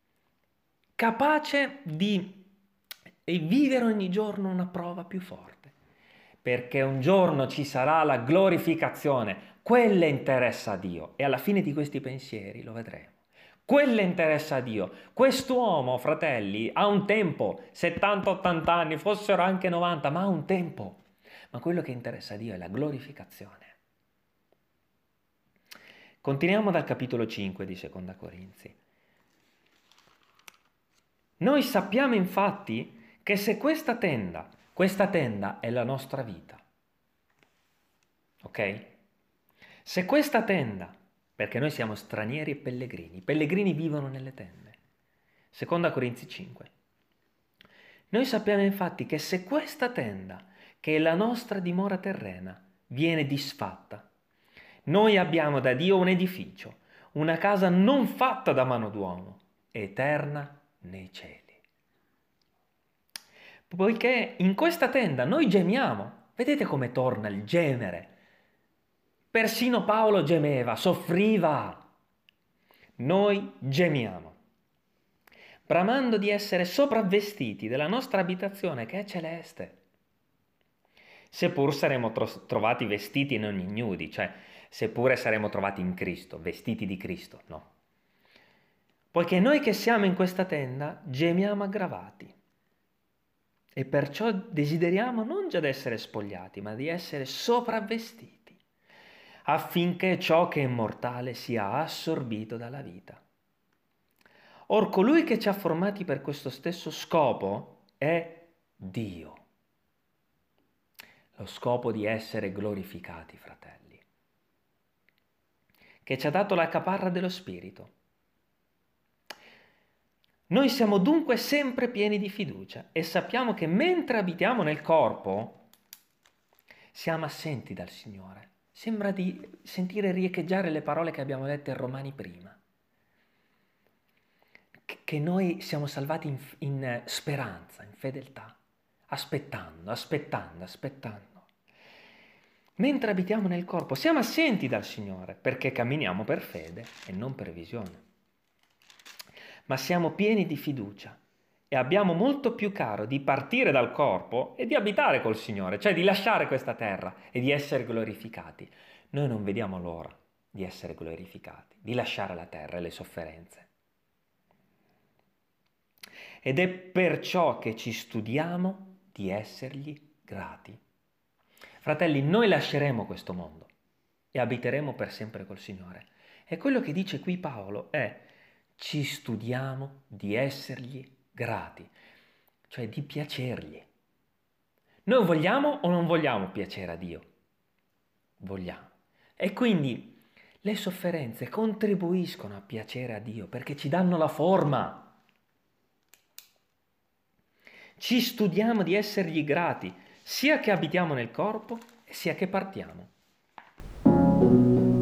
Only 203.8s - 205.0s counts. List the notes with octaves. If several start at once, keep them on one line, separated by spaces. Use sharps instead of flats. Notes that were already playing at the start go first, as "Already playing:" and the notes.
F2 C#3 F3 G#3
B2 F#3 B3
B2 F#3 B3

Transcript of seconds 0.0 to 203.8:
capace di vivere ogni giorno una prova più forte, perché un giorno ci sarà la glorificazione, quella interessa a Dio e alla fine di questi pensieri lo vedremo. Quella interessa a Dio. Quest'uomo, fratelli, ha un tempo, 70-80 anni, fossero anche 90, ma ha un tempo. Ma quello che interessa a Dio è la glorificazione. Continuiamo dal capitolo 5 di Seconda Corinzi. Noi sappiamo infatti che se questa tenda, questa tenda è la nostra vita, ok? Se questa tenda perché noi siamo stranieri e pellegrini. I pellegrini vivono nelle tende. Seconda Corinzi 5. Noi sappiamo infatti che se questa tenda, che è la nostra dimora terrena, viene disfatta, noi abbiamo da Dio un edificio, una casa non fatta da mano d'uomo, eterna nei cieli. Poiché in questa tenda noi gemiamo, vedete come torna il gemere Persino Paolo gemeva, soffriva. Noi gemiamo, bramando di essere sopravvestiti della nostra abitazione che è celeste. Seppur saremo tro- trovati vestiti non ignudi, cioè seppure saremo trovati in Cristo, vestiti di Cristo, no. Poiché noi che siamo in questa tenda gemiamo aggravati e perciò desideriamo non già di essere spogliati, ma di essere sopravvestiti affinché ciò che è mortale sia assorbito dalla vita. Or colui che ci ha formati per questo stesso scopo è Dio. Lo scopo di essere glorificati, fratelli, che ci ha dato la caparra dello Spirito. Noi siamo dunque sempre pieni di fiducia e sappiamo che mentre abitiamo nel corpo, siamo assenti dal Signore Sembra di sentire riecheggiare le parole che abbiamo letto in Romani prima. Che noi siamo salvati in, in speranza, in fedeltà, aspettando, aspettando, aspettando. Mentre abitiamo nel corpo, siamo assenti dal Signore perché camminiamo per fede e non per visione. Ma siamo pieni di fiducia e abbiamo molto più caro di partire dal corpo e di abitare col Signore, cioè di lasciare questa terra e di essere glorificati. Noi non vediamo l'ora di essere glorificati, di lasciare la terra e le sofferenze. Ed è perciò che ci studiamo di essergli grati. Fratelli, noi lasceremo questo mondo e abiteremo per sempre col Signore. E quello che dice qui Paolo è ci studiamo di essergli grati cioè di piacergli. Noi vogliamo o non vogliamo piacere a Dio? Vogliamo. E quindi le sofferenze contribuiscono a piacere a Dio perché ci danno la forma. Ci studiamo di essergli grati, sia che abitiamo nel corpo, sia che partiamo.